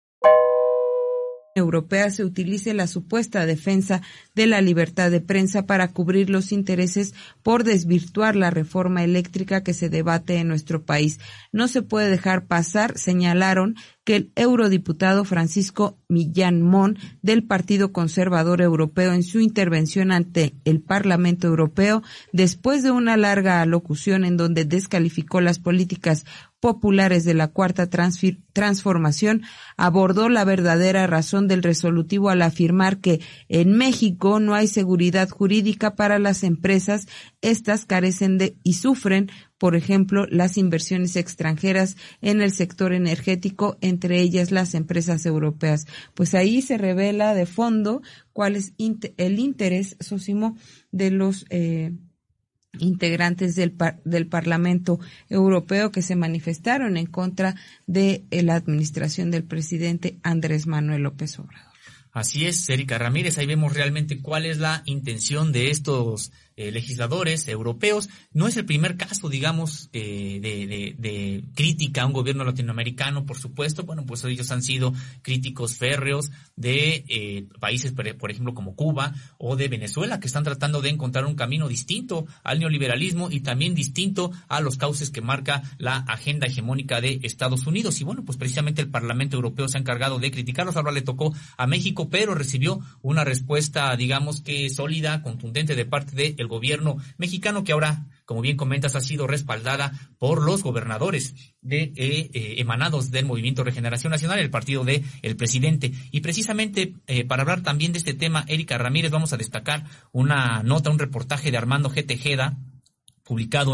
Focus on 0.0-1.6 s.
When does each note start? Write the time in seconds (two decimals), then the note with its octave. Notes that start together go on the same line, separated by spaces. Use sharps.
0.24 B4 D#5 G5 C6